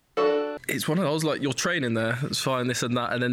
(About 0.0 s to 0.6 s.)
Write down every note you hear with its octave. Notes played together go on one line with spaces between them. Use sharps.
D4 F#4 A4